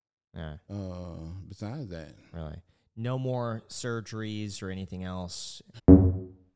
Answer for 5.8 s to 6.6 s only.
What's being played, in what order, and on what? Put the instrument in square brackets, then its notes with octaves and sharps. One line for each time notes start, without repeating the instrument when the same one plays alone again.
[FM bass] F#2